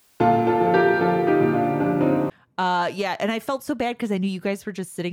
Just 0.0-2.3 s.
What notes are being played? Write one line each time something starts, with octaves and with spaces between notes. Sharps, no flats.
A#2 F4 A4
F4 A4
F3
A4
G4 A#4
F3 F4 A4
D#4 G4
A#2
D4 F4
F3 D4
C4 D#4